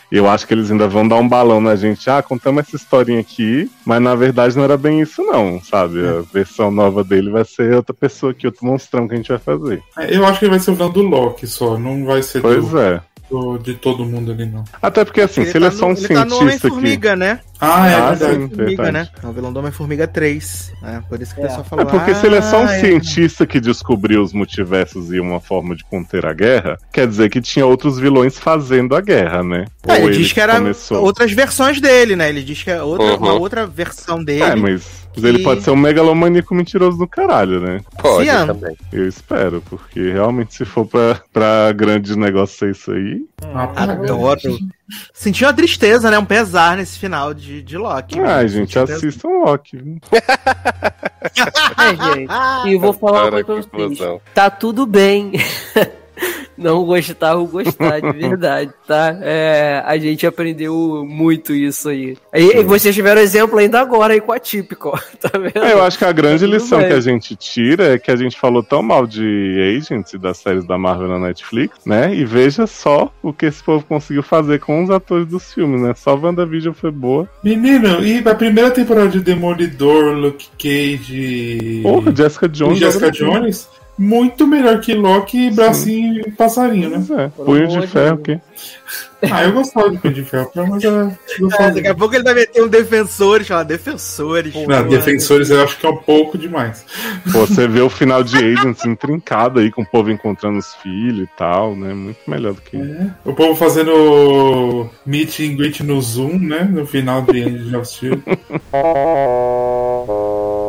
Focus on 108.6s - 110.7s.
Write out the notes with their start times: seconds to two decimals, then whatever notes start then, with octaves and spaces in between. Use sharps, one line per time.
108.73 C#3
108.83 E3
108.94 C#3
109.05 E3
109.14 C#3
109.25 B2
110.08 G#2